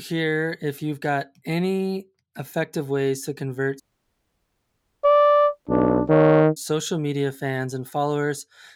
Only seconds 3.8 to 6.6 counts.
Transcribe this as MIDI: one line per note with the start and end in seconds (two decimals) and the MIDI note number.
5.04 5.48 74
5.69 5.99 35
5.69 6.03 62
6.09 6.48 51
6.09 6.41 73